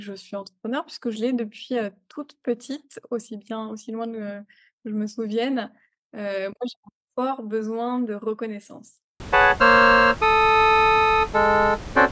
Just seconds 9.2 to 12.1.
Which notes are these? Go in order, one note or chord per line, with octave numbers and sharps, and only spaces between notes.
G#4 B4 C#5 F#5 A5
A#3 C5 C#5 E6 F6
A4 D#6
G#3 A4
C4 C#4 F#4 A4 C5 D5